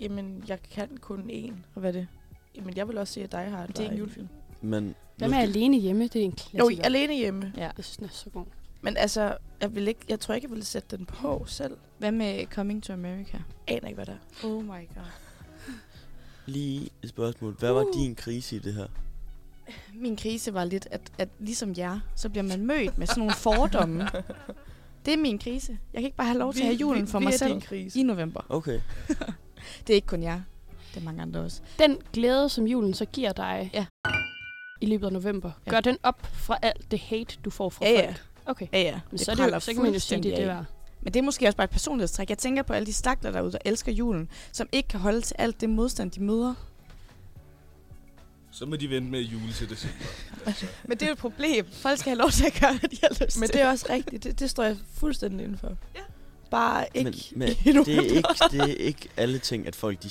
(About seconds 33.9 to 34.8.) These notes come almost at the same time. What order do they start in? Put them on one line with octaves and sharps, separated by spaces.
F#6 F7 D7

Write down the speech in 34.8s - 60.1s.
i løbet af november, Ja. gør den op fra alt det hate, du får fra Ja, ja. folk? Okay. Ja, ja. Men så, er det jo, så kan man jo sige, det er det værd. Men det er måske også bare et personlighedstræk. Jeg tænker på alle de stakler derude, der elsker julen, som ikke kan holde til alt det modstand, de møder. Så må de vente med jule til december. Altså. Men det er jo et problem. Folk skal have lov til at gøre, hvad de har lyst Men det er også rigtigt. Det, det står jeg fuldstændig indenfor. Ja. Bare ikke men, men det, er ikke, det er ikke alle ting, at folk de